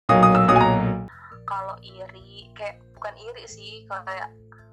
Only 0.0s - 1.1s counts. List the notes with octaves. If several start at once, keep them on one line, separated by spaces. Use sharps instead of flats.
B1 A#2 F#3 A#3 D#6
D#6
E6
B1 A#2 F#3 A#3 D#6
G#5
A#5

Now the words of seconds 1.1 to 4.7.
Kalau iri kayak bukan iri sih kalau kayak